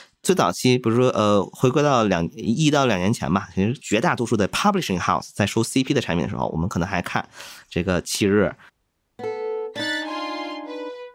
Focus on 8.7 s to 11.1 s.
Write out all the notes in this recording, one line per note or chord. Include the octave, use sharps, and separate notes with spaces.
B3 A4
D4 D#4 F#6 A6 B6
F4 G#5 C6
B4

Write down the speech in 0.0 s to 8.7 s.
最早期，比如说呃，回归到两一到两年前吧，其实绝大多数的 publishing house 在收 CP 的产品的时候，我们可能还看 这个七日，